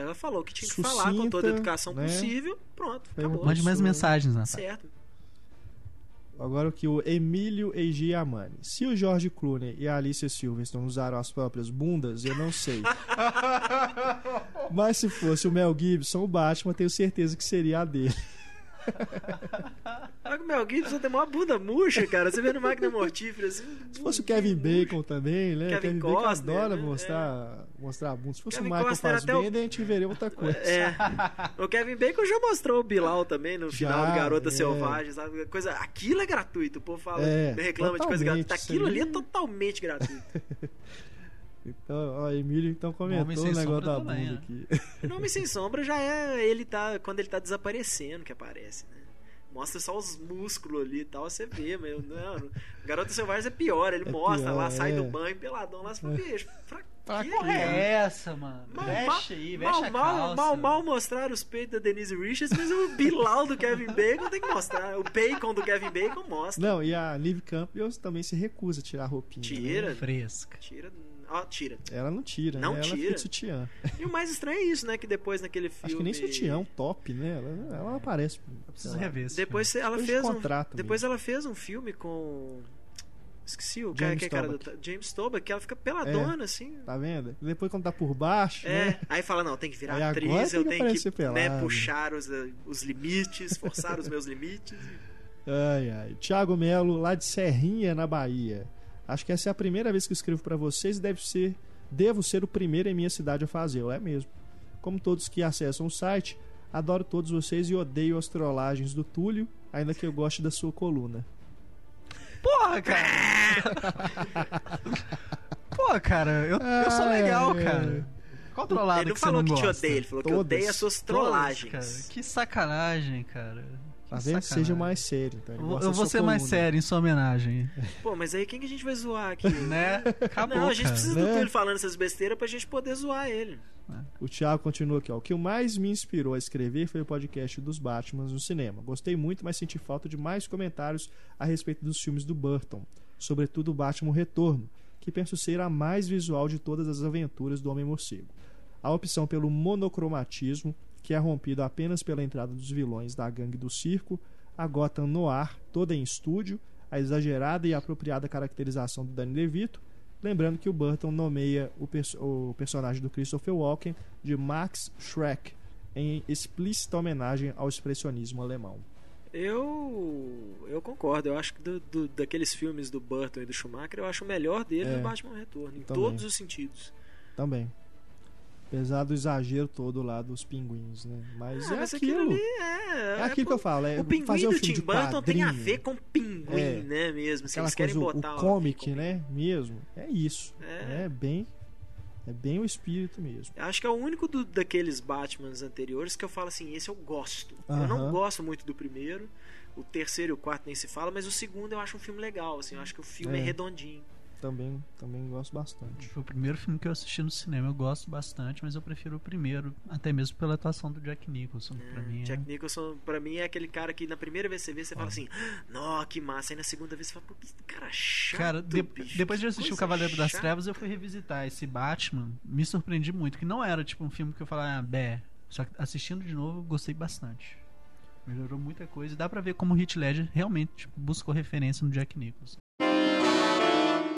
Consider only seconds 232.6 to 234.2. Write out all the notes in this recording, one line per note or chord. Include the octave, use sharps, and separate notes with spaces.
G3 C4 D#4 F4
D#4
D4
B2 F#3 A3 D#4
E4
F#4
E3 A3 D4 F4
E4
D#4
E4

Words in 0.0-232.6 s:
Ela falou que tinha que Sucinta, falar com toda a educação né? possível. Pronto, acabou. Mande mais mensagens, Natália. Certo. Agora que o Emílio Eigiamani. Se o George Clooney e a Alicia Silverstone usaram as próprias bundas, eu não sei. Mas se fosse o Mel Gibson, o Batman, tenho certeza que seria a dele. Olha o Mel Gibson tem uma bunda murcha, cara. Você vê no Máquina Mortífera assim. Se fosse o Kevin Bacon também, né? Kevin, Kevin Costner, adora né? mostrar, é. mostrar a bunda. Se fosse Kevin o Michael Fassbender, o... a gente veria outra coisa. É. O Kevin Bacon já mostrou o Bilal também no final já, do Garota é. Selvagem, sabe? Coisa, aquilo é gratuito. O povo fala, é, reclama de coisa gratuita. Aquilo ali é totalmente gratuito. Então, ó, Emílio então comentou o negócio da bunda também, aqui. O Nome Sem Sombra já é ele tá quando ele tá desaparecendo que aparece, né? Mostra só os músculos ali e tal, você vê, meu. Não, Garota Selvagem é pior, ele é mostra pior, lá, é. sai do banho peladão lá, você fala, bicho, pra Pra que porra é essa, mano? Mal, veste aí, veste mal, a calça. Mal, mal mostrar os peitos da Denise Richards, mas o Bilal do Kevin Bacon tem que mostrar. O Bacon do Kevin Bacon mostra. Não, e a Liv Campbell também se recusa a tirar a roupinha. Tira. Né? Fresca. Tira. Ó, tira. Ela não tira, não né? tira. Ela fica de sutiã. E o mais estranho é isso, né? Que depois naquele filme. Acho que nem sutiã, um top, né? Ela, ela aparece. Eu preciso rever esse Depois ela depois fez um. Depois ela fez um filme com Esqueci o cara que é cara do James Toba, que ela fica peladona, é, assim. Tá vendo? Depois quando tá por baixo. É, né? aí fala, não, tem que virar aí atriz, eu tenho que né, puxar os, os limites, forçar os meus limites. Ai, ai. Tiago Melo, lá de Serrinha, na Bahia. Acho que essa é a primeira vez que eu escrevo para vocês e deve ser. Devo ser o primeiro em minha cidade a fazê-lo, é mesmo. Como todos que acessam o site, adoro todos vocês e odeio as trollagens do Túlio, ainda que eu goste da sua coluna. Porra, cara! Pô, cara, eu, eu sou legal, cara. Qual trollada Ele não que falou não que te odeia, ele falou Todas. que odeia as suas trollagens. Todas, cara. Que sacanagem, cara. Talvez seja mais sério. Então eu vou ser mais sério em sua homenagem. Pô, mas aí quem que a gente vai zoar aqui? né? Acabou, Não, a gente cara. precisa né? do Túlio falando essas besteiras pra gente poder zoar ele. É. O Thiago continua aqui, ó. O que mais me inspirou a escrever foi o podcast dos Batmans no cinema. Gostei muito, mas senti falta de mais comentários a respeito dos filmes do Burton, sobretudo o Batman Retorno, que penso ser a mais visual de todas as aventuras do Homem-Morcego. A opção pelo monocromatismo, que é rompido apenas pela entrada dos vilões da gangue do circo, a Gotham Noir, toda em estúdio, a exagerada e apropriada caracterização do Danny DeVito, lembrando que o Burton nomeia o, pers o personagem do Christopher Walken de Max Schreck, em explícita homenagem ao expressionismo alemão. Eu eu concordo. Eu acho que do, do, daqueles filmes do Burton e do Schumacher, eu acho o melhor dele é, o Batman Retorno, em também. todos os sentidos. Também. Apesar do exagero todo lá dos pinguins, né? Mas ah, é mas aquilo. aquilo é, é, é aquilo que eu falo. É o pinguim fazer um do filme Tim Burton tem a ver com pinguim, é, né? Mesmo. Se eles querem coisa, botar o comic, né? Mesmo. É isso. É, é bem. É bem o espírito mesmo. Eu acho que é o único do, daqueles Batmans anteriores que eu falo assim, esse eu gosto. Eu não gosto muito do primeiro, o terceiro e o quarto nem se fala, mas o segundo eu acho um filme legal, assim, eu acho que o filme é, é redondinho também, também gosto bastante. Foi o primeiro filme que eu assisti no cinema. Eu gosto bastante, mas eu prefiro o primeiro, até mesmo pela atuação do Jack Nicholson. É, pra mim Jack é... Nicholson, pra mim, é aquele cara que na primeira vez que você vê, você ah. fala assim, nó, que massa. Aí na segunda vez você fala, pô, que cara chato. Cara, de bicho, depois de assistir O Cavaleiro das Trevas, eu fui revisitar esse Batman. Me surpreendi muito, que não era tipo um filme que eu falava, ah, bé. Só que assistindo de novo, eu gostei bastante. Melhorou muita coisa. E dá pra ver como o Heath Ledger realmente tipo, buscou referência no Jack Nicholson.